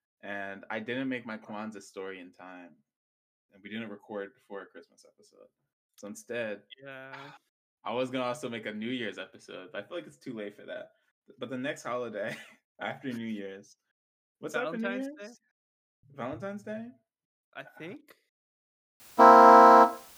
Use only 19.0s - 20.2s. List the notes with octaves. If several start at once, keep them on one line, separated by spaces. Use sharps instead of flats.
A#3 C4 E4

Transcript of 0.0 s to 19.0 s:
And I didn't make my Kwanzaa story in time. And we didn't record before a Christmas episode. So instead, Yeah. I was gonna also make a New Year's episode, but I feel like it's too late for that. But the next holiday after New Year's, what's Valentine's Day? Valentine's Day? I think.